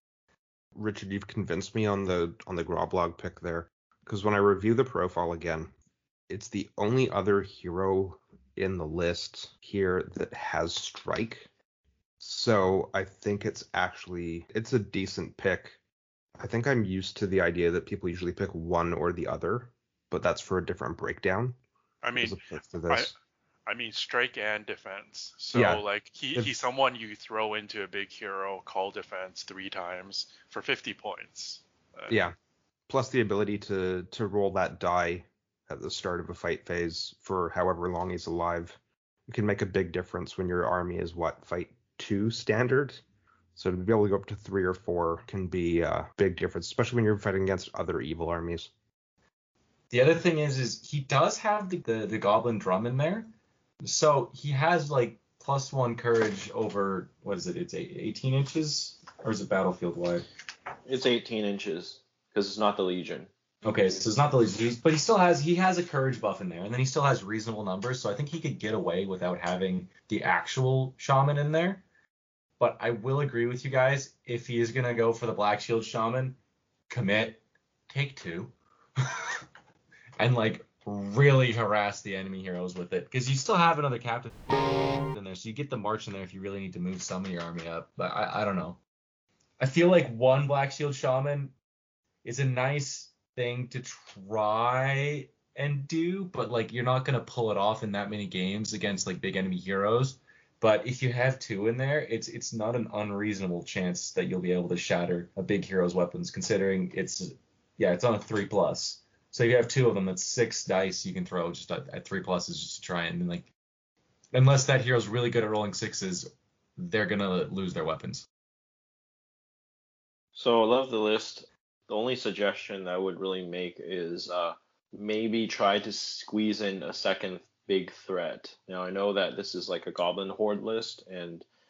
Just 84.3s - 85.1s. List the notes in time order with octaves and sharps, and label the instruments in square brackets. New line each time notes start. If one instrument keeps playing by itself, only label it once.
[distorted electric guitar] D#2 A#2 [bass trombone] C#3 [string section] G4 A#4 C6 [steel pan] G#4 A#5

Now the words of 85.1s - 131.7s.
in there, so you get the march in there if you really need to move some of your army up. But I, I don't know. I feel like one Black Shield Shaman is a nice thing to try and do, but like you're not gonna pull it off in that many games against like big enemy heroes. But if you have two in there, it's it's not an unreasonable chance that you'll be able to shatter a big hero's weapons, considering it's yeah, it's on a three plus. So if you have two of them, that's six dice you can throw just at, at three pluses just to try and like, unless that hero's really good at rolling sixes, they're gonna lose their weapons. So I love the list. The only suggestion that I would really make is uh, maybe try to squeeze in a second big threat. Now I know that this is like a goblin horde list, and